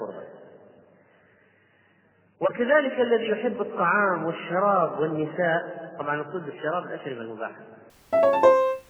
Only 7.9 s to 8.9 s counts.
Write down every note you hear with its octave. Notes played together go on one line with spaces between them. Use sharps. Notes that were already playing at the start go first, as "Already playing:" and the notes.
E5
C#5
A5
C5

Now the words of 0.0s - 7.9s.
قربى وكذلك الذي يحب الطعام والشراب والنساء طبعا نقصد بالشراب الأشربة المباحة